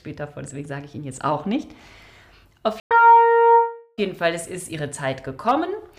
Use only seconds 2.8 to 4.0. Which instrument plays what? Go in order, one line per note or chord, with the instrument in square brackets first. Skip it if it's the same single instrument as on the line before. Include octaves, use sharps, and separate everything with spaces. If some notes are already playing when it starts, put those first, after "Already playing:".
[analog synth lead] A#4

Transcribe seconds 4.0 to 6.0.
jeden Fall, es ist ihre Zeit gekommen